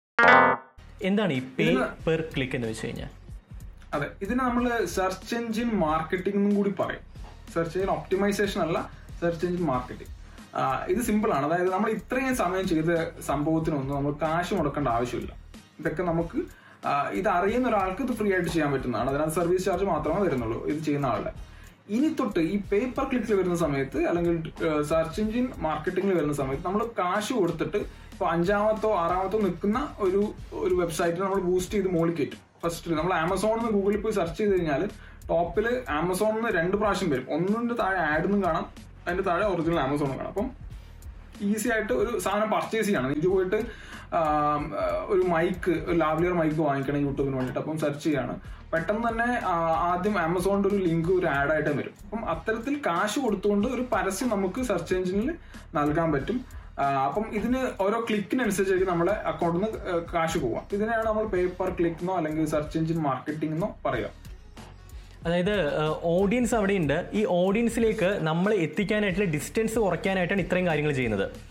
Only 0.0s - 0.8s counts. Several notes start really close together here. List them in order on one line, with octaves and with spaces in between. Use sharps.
A#3 F2 B3 C3